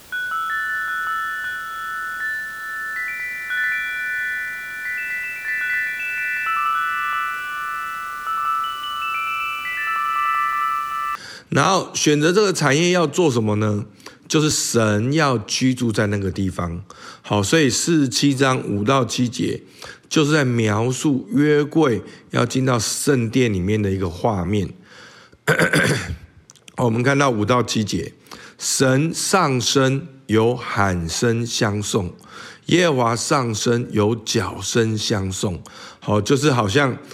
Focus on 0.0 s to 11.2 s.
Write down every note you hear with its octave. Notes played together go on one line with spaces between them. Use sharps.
F#6
E6
A6
A6
F#6
E6
F#6
A6
B6
D7
B6
F#6
A6
B6
D7
B6
E7
B6
E7
D7
A6
B6
F#6
B6
A6
D7
E7
D7
B6
E6
D6
E6
F#6
E6
E6
D6
E6
F#7
F#7
E7
D7
E7
E7
D7
B6
A6
E6
D6
E6
D6
E6
D6
E6
D6
E6
D6
E6